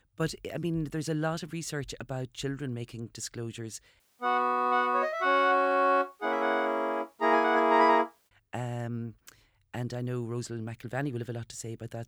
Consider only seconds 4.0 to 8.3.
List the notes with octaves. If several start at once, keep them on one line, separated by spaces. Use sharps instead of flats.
B3 F#4 F#5
F#5
C#5
D#5
E5
C#4 F#4 F#5
A#3 C#4 E4 G#4 F#5
E5
F#5
A#3 E4 G#4 A#5
G#5
F#5
G#5
A#5
B5
A#5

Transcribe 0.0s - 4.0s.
but I mean, there's a lot of research about children making disclosures.